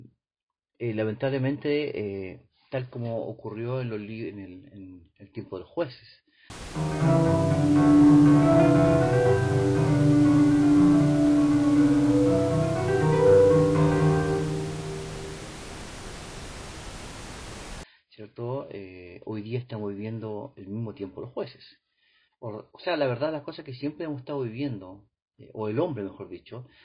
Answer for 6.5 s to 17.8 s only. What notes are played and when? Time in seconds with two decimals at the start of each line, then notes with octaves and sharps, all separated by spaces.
6.75 D#2
6.91 D#4
7.00 C#3 E3
7.08 E4
7.25 G2
7.50 D3
7.76 D2
8.01 C3 D#3
8.25 D2 D#4
8.42 E4
8.51 C3 E3
8.59 F4
8.74 E2 E4
8.87 F4
9.00 B2 F#4
9.13 G4
9.25 G2 G4
9.42 D#4
9.50 D3
9.59 D4
9.75 D#2 D#4
9.87 D4
10.00 D3
10.12 D4
10.25 D#2 C#4
10.38 D4
10.50 D3 G4
10.63 F4
10.75 F2 F4
10.88 E4
11.00 D3 D4
11.13 E4
11.25 C2 D#4
11.37 C#4
11.50 A#2 D4
11.63 C#4
11.75 C#2 D4
11.92 D#4
12.00 B2
12.08 D#4
12.25 F#2 E4
12.38 E4
12.51 D#3 E4
12.62 F4
12.75 G2 F#4
12.88 G4
13.01 D#3 A#4
13.12 B4
13.26 G2
13.50 D#3
13.75 D#2 C5
13.91 G4
14.00 D#3
14.09 G4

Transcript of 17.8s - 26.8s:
¿cierto? hoy día estamos viviendo el mismo tiempo los jueces. O, sea, la verdad, las cosas que siempre hemos estado viviendo, o el hombre, mejor dicho,